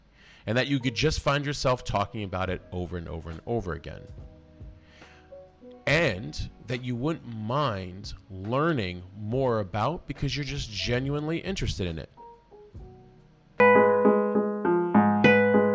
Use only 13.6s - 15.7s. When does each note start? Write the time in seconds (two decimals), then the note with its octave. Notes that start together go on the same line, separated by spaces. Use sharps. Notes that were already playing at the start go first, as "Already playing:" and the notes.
Already playing: G#2 B4
13.75 G#3
14.05 G#3
14.35 G#3
14.65 F3
14.95 G#2
15.24 G#2 B4
15.54 G#3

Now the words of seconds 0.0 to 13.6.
And that you could just find yourself talking about it over and over and over again and that you wouldn't mind learning more about because you're just genuinely interested in it.